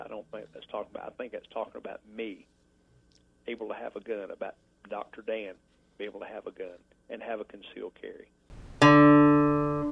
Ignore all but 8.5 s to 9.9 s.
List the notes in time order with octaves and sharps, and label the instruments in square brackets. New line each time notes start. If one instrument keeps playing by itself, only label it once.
[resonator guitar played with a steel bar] D3